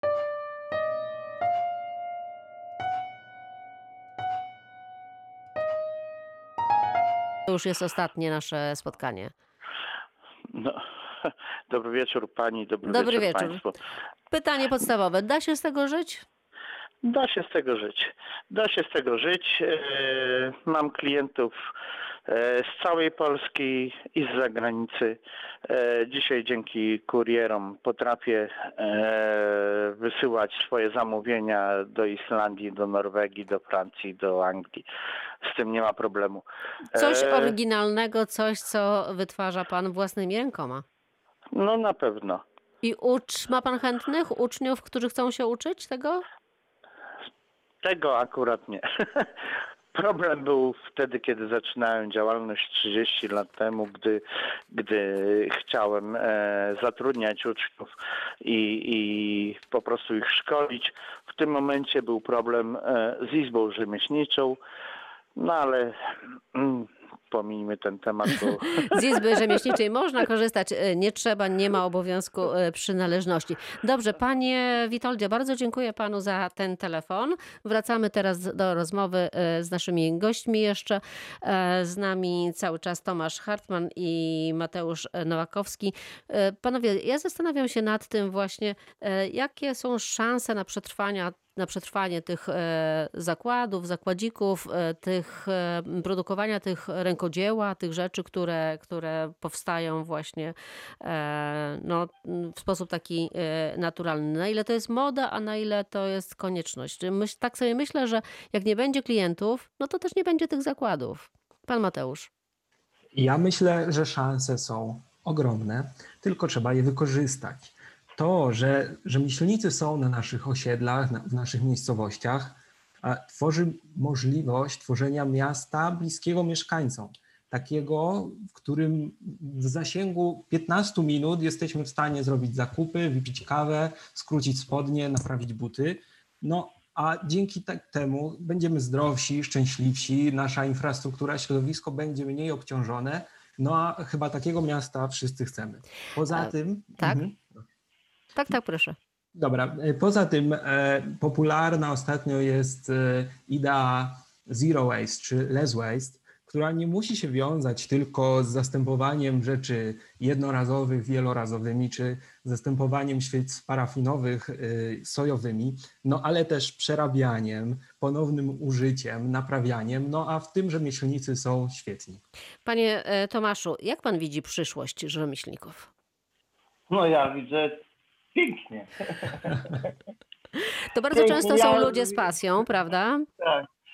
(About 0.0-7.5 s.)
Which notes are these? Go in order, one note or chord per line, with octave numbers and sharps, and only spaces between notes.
D5
D#5
F5
F#5
F#5
D#5
A#5
G#5
F#5
F5